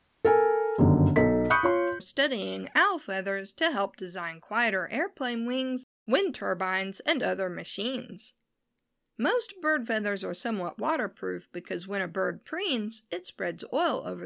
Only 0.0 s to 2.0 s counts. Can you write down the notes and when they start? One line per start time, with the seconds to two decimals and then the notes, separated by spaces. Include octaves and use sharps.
0.25 A4 A#4 G#5
0.78 G1 F#2 D3 D#3
1.16 B1 D#4 A4 B6
1.50 B5 C#6 D#6 F#6 G6 C#7
1.63 F4 C#5 C6